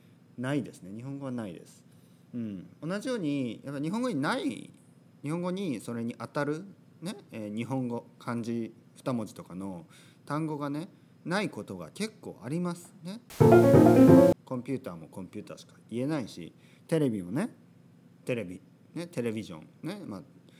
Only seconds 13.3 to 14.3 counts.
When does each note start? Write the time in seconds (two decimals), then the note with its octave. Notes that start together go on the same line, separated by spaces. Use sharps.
13.40 A#2 A4
13.44 F3
13.52 F4
13.63 C#4
13.73 A#2 F3 D#4
13.86 F4
13.96 C4
14.07 A2 F3 C4
14.17 C#4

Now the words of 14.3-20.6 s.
コンピューターもコンピューターしか言えないしテレビもねテレビ、ね、テレビジョンね、まあ、